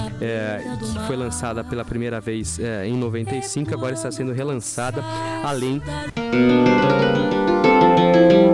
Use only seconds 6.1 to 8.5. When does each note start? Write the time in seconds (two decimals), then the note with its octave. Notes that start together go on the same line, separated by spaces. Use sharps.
6.17 A#3 A#4
6.32 B2
6.49 D4
6.66 G3 C5
6.78 C#3 B4
6.90 A#4
6.99 A#3 B4
7.15 D4
7.31 G3
7.47 F4
7.64 C4 A4
7.81 F3
7.97 F3
8.14 E4
8.30 G3